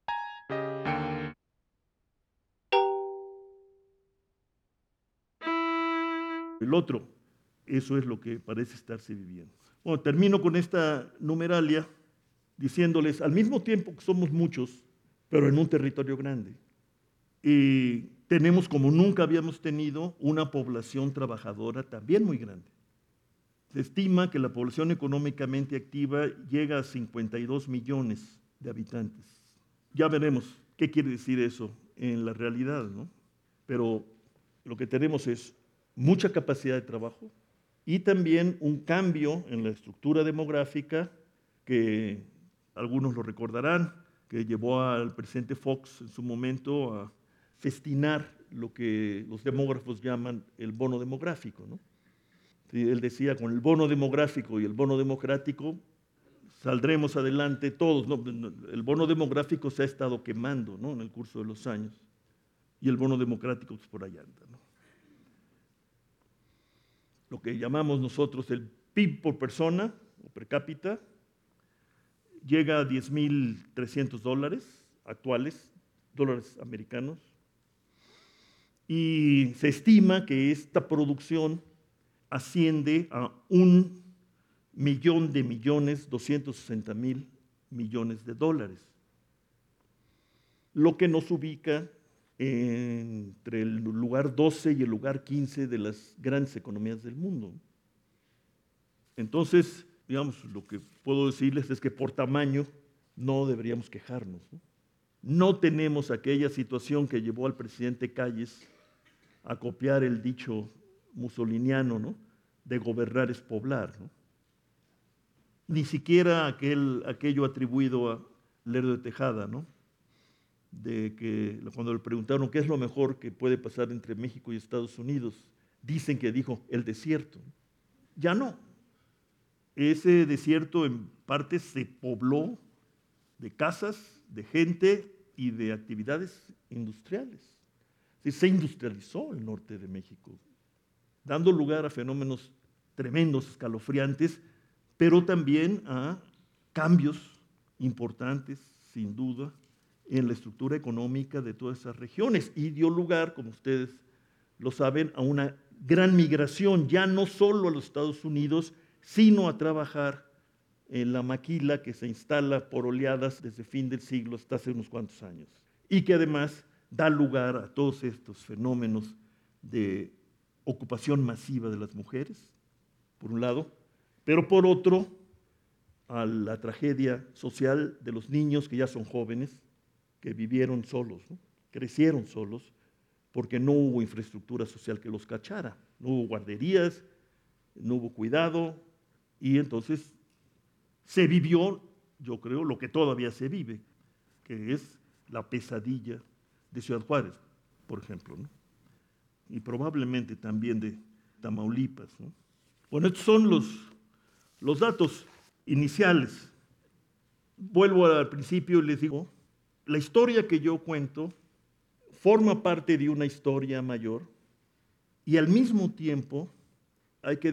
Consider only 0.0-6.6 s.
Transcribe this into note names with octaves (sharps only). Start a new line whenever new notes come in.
G#5 A#5 G#6
C#3 G4 D#5
D#2 D3 A#3 G5 C#7
G4 B4 G5 A#5
E4